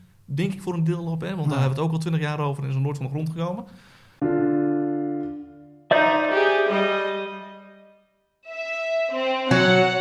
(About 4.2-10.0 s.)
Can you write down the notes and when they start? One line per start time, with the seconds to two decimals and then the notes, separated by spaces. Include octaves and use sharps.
4.21 D3 D4 F4
5.91 D#4 C5 D5 E5
6.31 G4 G#4
6.69 G3 D#5
8.49 E5
9.12 C4
9.51 F#3 F#5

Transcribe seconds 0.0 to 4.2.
denk ik voor een deel op, hè, want daar hebben we het ook al twintig jaar over en is er nooit van de grond gekomen.